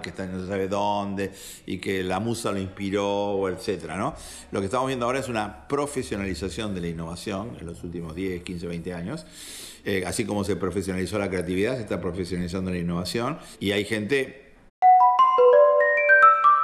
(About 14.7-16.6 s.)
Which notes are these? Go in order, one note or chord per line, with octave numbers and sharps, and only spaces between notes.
F#5
B5
C6
B4
D5
A#6
D7
G6
E6
D6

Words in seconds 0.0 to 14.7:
que está no se sabe dónde, y que la musa lo inspiró, etc. ¿no? Lo que estamos viendo ahora es una profesionalización de la innovación en los últimos 10, 15, 20 años. Eh, así como se profesionalizó la creatividad, se está profesionalizando la innovación, y hay gente